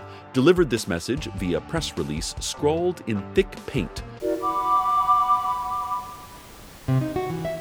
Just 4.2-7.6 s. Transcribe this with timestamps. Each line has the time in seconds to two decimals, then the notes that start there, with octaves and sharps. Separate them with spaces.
4.21 E4 F#4 A#4 D5
4.41 F#5 B5 D6
6.88 C3
7.01 D#4
7.16 F#4
7.30 E3
7.45 E5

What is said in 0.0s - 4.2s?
delivered this message via press release scrawled in thick paint